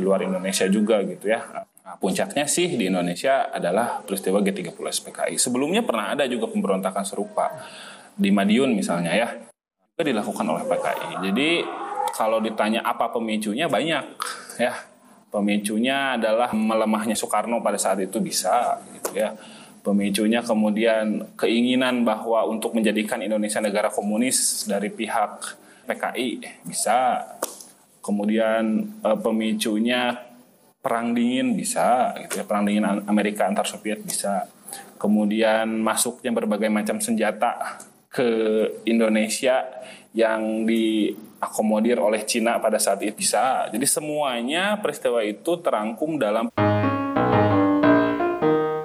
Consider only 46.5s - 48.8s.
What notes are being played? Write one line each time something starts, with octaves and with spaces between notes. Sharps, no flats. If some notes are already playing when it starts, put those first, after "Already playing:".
G#2
C#4
B1
G#2
G2
A#1
F4
D#3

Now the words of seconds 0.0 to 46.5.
luar Indonesia juga gitu ya. Nah, puncaknya sih di Indonesia adalah peristiwa G30 SPKI. Sebelumnya pernah ada juga pemberontakan serupa di Madiun misalnya ya, juga dilakukan oleh PKI. Jadi kalau ditanya apa pemicunya banyak ya. Pemicunya adalah melemahnya Soekarno pada saat itu bisa gitu ya. Pemicunya kemudian keinginan bahwa untuk menjadikan Indonesia negara komunis dari pihak PKI bisa. Kemudian eh, pemicunya perang dingin bisa gitu ya. Perang dingin Amerika antar Soviet bisa. Kemudian masuknya berbagai macam senjata ke Indonesia yang diakomodir oleh Cina pada saat itu bisa. Jadi semuanya peristiwa itu terangkum dalam